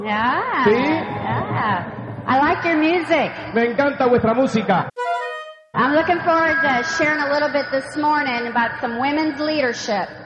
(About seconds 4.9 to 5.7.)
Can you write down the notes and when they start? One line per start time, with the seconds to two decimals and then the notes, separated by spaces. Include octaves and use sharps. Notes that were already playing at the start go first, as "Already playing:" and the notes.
4.98 B4
5.05 F5
5.13 B4
5.20 D#5